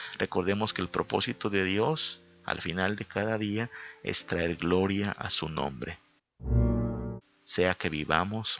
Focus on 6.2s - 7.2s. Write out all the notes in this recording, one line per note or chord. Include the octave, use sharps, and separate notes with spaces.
B1 A#2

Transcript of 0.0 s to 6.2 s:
Recordemos que el propósito de Dios al final de cada día es traer gloria a su nombre,